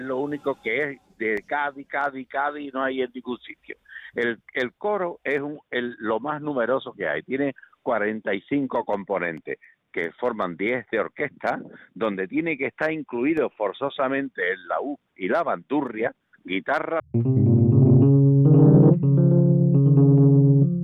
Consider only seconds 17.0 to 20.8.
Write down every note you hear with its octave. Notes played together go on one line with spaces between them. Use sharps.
A#2
C3
G#2
A#2
A#2
C#3
C3
A#2
C#3
D#3
C#3
D#3
G3
F3
D#3
F3
C#3
F3
F3
C#3
D#3
C#3
C#3
F3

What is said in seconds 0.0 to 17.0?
lo único que es de Cádiz, Cádiz, Cádiz, no hay en ningún sitio. El, el coro es lo más numeroso que hay, tiene 45 componentes que forman 10 de orquesta, donde tiene que estar incluido forzosamente el laúd y la bandurria, guitarra,